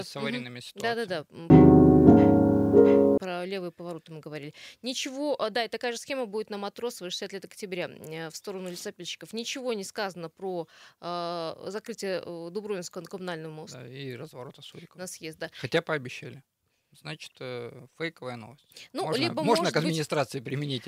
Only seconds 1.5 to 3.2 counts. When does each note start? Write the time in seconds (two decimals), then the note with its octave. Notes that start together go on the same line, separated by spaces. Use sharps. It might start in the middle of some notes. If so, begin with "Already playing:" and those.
Already playing: E2 C3 D#3 F#3
2.06 G#2 F3 A#3 C#4
2.73 G#3 C#4 F4 A#4 C#5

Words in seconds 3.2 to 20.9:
про левые повороты мы говорили. Ничего, а, да, и такая же схема будет на Матросова 60 лет октября э, в сторону лесопильщиков. Ничего не сказано про э, закрытие э, Дубровинского на коммунальный мост. Да, и разворота Сурикова. На съезд, да. Хотя пообещали значит, э, фейковая новость. Ну, можно, либо можно к администрации быть... применить